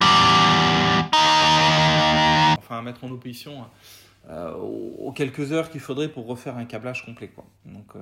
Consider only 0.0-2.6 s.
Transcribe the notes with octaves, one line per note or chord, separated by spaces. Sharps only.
E2 G3
D#2 D#4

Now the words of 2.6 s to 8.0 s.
enfin à mettre en opposition aux, quelques heures qu'il faudrait pour refaire un câblage complet. Quoi. Donc